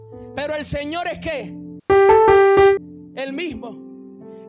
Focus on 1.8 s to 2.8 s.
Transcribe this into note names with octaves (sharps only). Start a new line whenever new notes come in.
G4
A4
G4
G4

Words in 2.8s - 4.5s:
el mismo.